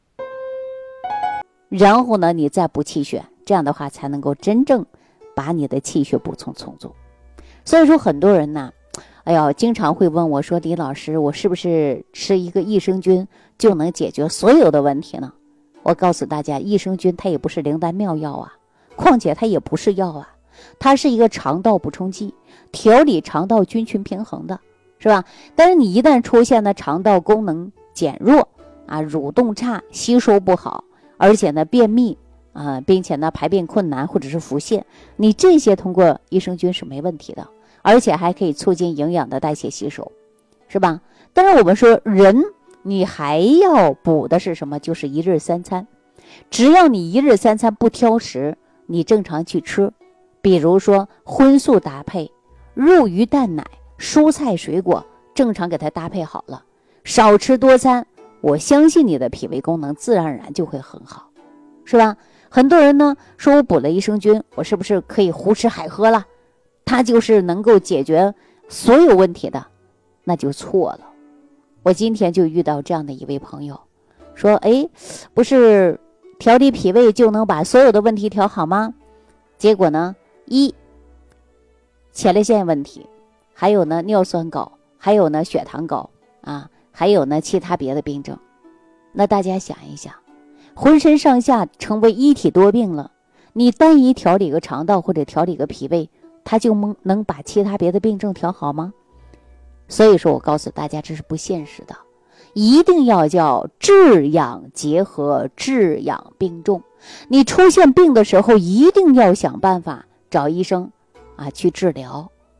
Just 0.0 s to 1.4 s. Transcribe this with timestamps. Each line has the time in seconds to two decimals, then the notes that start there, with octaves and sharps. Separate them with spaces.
0.19 C5
1.04 F#5
1.10 G#5
1.23 F#5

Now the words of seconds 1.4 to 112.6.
然后呢你再补气血，这样的话才能够真正把你的气血补充充足。所以说很多人呢。哎呦，经常会问我说：“李老师，我是不是吃一个益生菌就能解决所有的问题呢？”我告诉大家，益生菌它也不是灵丹妙药啊，况且它也不是药啊，它是一个肠道补充剂，调理肠道菌群平衡的，是吧？但是你一旦出现了肠道功能减弱啊，蠕动差，吸收不好，而且呢便秘啊，并且呢排便困难或者是腹泻，你这些通过益生菌是没问题的。而且还可以促进营养的代谢吸收，是吧？但是我们说人，你还要补的是什么？就是一日三餐。只要你一日三餐不挑食，你正常去吃，比如说荤素搭配，肉鱼蛋奶、蔬菜水果，正常给它搭配好了，少吃多餐，我相信你的脾胃功能自然而然就会很好，是吧？很多人呢说我补了益生菌，我是不是可以胡吃海喝了？它就是能够解决所有问题的，那就错了。我今天就遇到这样的一位朋友，说：“哎，不是调理脾胃就能把所有的问题调好吗？”结果呢，一前列腺问题，还有呢尿酸高，还有呢血糖高啊，还有呢其他别的病症。那大家想一想，浑身上下成为一体多病了，你单一调理个肠道或者调理个脾胃。他就能能把其他别的病症调好吗？所以说我告诉大家，这是不现实的，一定要叫治养结合，治养并重。你出现病的时候，一定要想办法找医生啊去治疗，